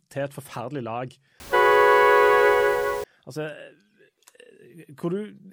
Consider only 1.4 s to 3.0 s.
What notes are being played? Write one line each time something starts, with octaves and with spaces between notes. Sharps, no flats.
F#4 G#4 B4 C#5